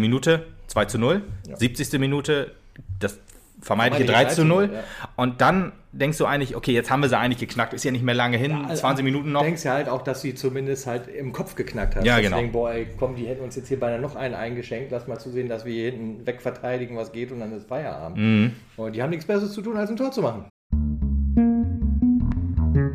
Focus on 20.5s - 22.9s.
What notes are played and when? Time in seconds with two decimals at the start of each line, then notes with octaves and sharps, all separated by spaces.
20.72 D2
21.02 C#2
21.37 A#3
21.63 F2
21.82 C#2
22.02 B3
22.20 D#1
22.36 F2
22.57 D#2
22.75 C#3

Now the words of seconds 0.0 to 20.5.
Minute 2 zu 0, ja. 70. Minute das vermeintliche 3 zu 0. Ja. Und dann denkst du eigentlich, okay, jetzt haben wir sie eigentlich geknackt, ist ja nicht mehr lange hin, ja, also 20 Minuten noch. Du denkst ja halt auch, dass sie zumindest halt im Kopf geknackt hat. Ja, genau. Deswegen, boah, ey, komm, die hätten uns jetzt hier beinahe noch einen eingeschenkt, lass mal zusehen, dass wir hier hinten wegverteidigen, was geht und dann ist Feierabend. Mhm. Und die haben nichts Besseres zu tun, als ein Tor zu machen.